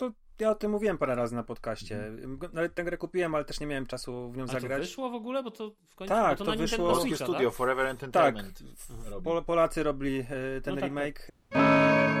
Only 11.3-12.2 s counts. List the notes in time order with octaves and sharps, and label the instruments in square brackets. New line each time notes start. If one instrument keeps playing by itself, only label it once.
[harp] A2 D#3 [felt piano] C#4 E6 [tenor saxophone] D#4 [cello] C#5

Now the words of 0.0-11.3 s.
to ja o tym mówiłem parę razy na podcaście. Mm. Nawet tę grę kupiłem, ale też nie miałem czasu w nią A zagrać. to wyszło w ogóle? Bo to w końcu Tak, bo to na wyszło- Nintendo Switcha, studio tak? Forever Entertainment. Tak. Pol- Polacy robili e, ten No tak, remake.